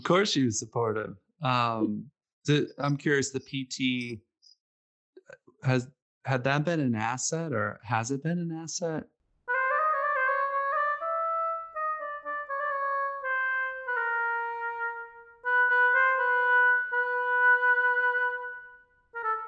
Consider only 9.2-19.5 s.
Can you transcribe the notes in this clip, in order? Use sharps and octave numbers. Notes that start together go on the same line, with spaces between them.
B4
C5
D5
D#5
C#5
D5
C5
C#5
C#5
D#5
D5
E5
D#5
D5
D5
C#5
D5
C#5
C5
B4
A#4
B4
B4
C5
B4
B4
A#4
A4